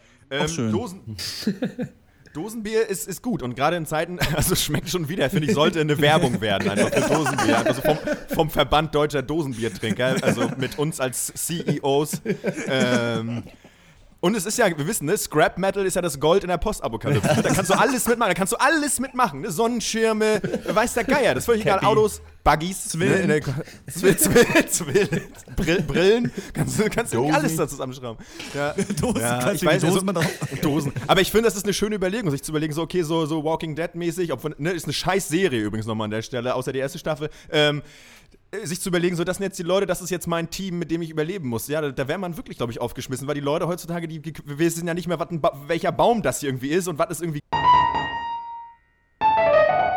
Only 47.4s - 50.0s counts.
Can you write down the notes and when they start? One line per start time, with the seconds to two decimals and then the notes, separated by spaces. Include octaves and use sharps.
47.53 A#5
47.64 B5
47.74 A#5
47.95 A#5
49.21 A5
49.37 E5
49.46 D5
49.53 D#5
49.69 F#5
49.79 F#5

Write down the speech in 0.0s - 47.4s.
Ähm, schön. Dosen. Dosenbier ist, ist gut und gerade in Zeiten, also schmeckt schon wieder, finde ich, sollte eine Werbung werden, einfach für Dosenbier. Also vom, vom Verband deutscher Dosenbiertrinker, also mit uns als CEOs. Ähm, und es ist ja, wir wissen, ne, Scrap Metal ist ja das Gold in der Postapokalypse. Da kannst du alles mitmachen, da kannst du alles mitmachen. Ne? Sonnenschirme, weiß der Geier, das ist völlig egal. Autos, Buggies, Zwillen, ne, Zwill, Zwill, Zwill, Brill, Brillen, kannst du kannst du alles da zusammenschrauben. Ja, Dosen, ja, ich weiß, Dosen, also, Dosen. Aber ich finde, das ist eine schöne Überlegung, sich zu überlegen, so okay, so, so Walking Dead mäßig, obwohl, ne, ist eine scheiß Serie übrigens nochmal an der Stelle, außer die erste Staffel. Ähm, äh, sich zu überlegen, so das sind jetzt die Leute, das ist jetzt mein Team, mit dem ich überleben muss. Ja, da, da wäre man wirklich, glaube ich, aufgeschmissen, weil die Leute heutzutage, die, die wissen ja nicht mehr, ba welcher Baum das hier irgendwie ist und was ist irgendwie